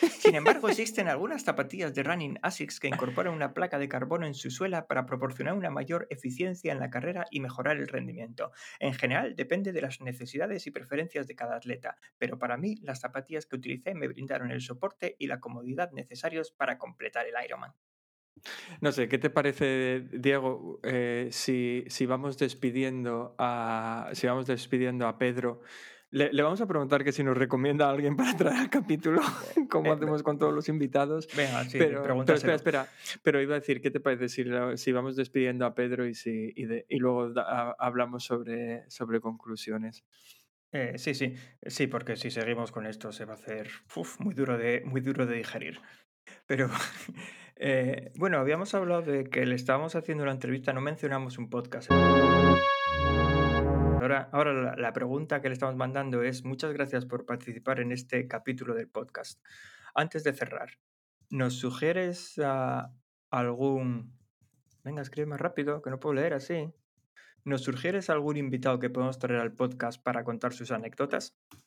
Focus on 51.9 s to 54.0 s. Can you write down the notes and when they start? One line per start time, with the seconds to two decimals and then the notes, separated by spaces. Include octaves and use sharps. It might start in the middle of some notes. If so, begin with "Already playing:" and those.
Already playing: F2 C#3 C#5
52.88 D#2 C#3